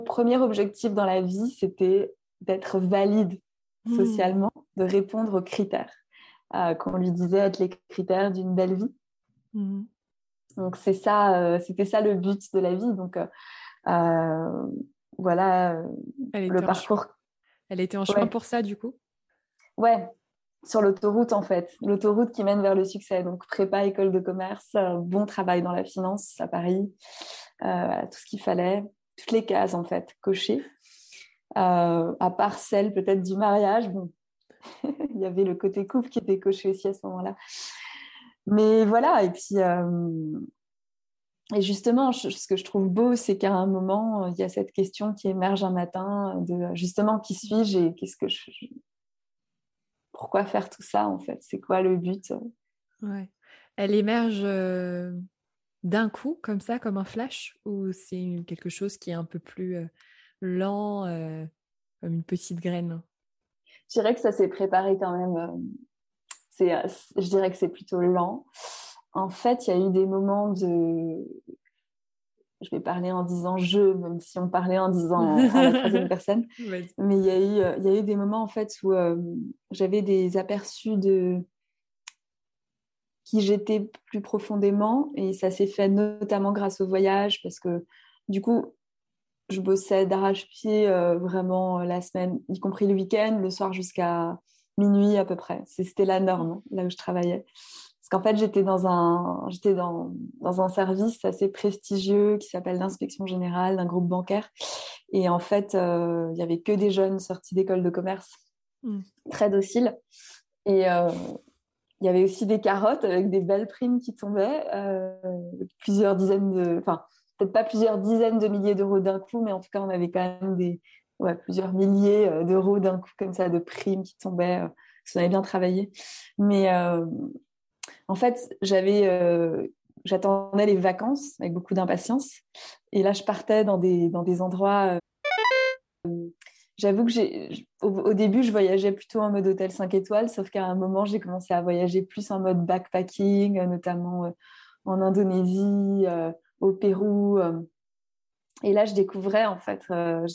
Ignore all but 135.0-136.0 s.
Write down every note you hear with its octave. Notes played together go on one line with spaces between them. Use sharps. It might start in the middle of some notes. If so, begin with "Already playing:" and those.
D5
F#5
A4
B5
C5